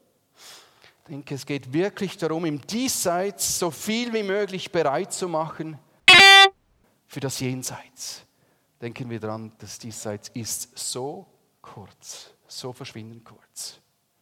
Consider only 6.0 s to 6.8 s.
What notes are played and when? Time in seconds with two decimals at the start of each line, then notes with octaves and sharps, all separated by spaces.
6.09 F#4
6.14 F4
6.19 G4